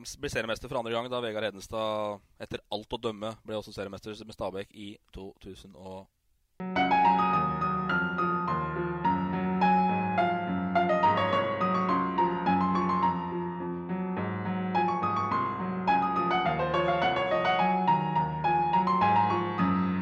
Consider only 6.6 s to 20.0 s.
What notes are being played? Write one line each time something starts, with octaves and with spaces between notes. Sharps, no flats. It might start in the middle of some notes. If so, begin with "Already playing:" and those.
Already playing: F#3
C#2 F#5
G#5
F#3 A#5
D#6
D#2 D#6
F#3 D#6
F2 F6
F3 D#6
D#2 C6
F3
F#2 A#5
F#3
F#3 G#5
G#2
F3 F5
F#2
F3 F5
D#5
G#2 A#5
C#5
C2 C#5
F#3 D#6
C#6
C#2 C6
F3 A#5
F#2 G#5
C6
F3 C#6
C6
F2 A#5
F3
F2
F#3
G#2
F#3
F3 G#5
C#6
G#2 D#6
C#6
C2 C6
F#3
C#2 G#5
D#6
F3 D#6
F#5
D#2 F5
C5
F3 C#5
F5
C2 F#5
C#5
F3 D#5
F#5
F#3 G#5
D#3 A#5
D#2 A#5
F3 G#5
F#3 A#5
C6
G#2 G#5
A#5
F3 C#6
F#2 D#6